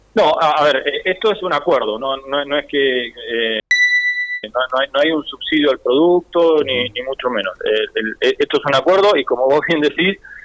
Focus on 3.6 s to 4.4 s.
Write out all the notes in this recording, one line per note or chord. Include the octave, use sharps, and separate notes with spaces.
B6